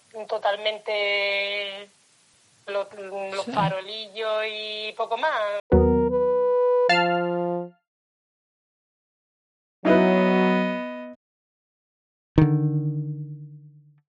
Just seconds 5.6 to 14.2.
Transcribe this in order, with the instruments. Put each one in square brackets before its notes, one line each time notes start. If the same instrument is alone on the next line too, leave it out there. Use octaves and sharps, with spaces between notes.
[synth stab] D#2 F#3 B3 [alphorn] A#4
[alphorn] B4
[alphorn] F3 [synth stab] F5 A5 F6
[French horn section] F#3 [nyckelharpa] B3 D#5 [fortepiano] D#4 E4 B4
[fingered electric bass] D3 D#3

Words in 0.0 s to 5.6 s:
totalmente los, los Sí. farolillos y poco más,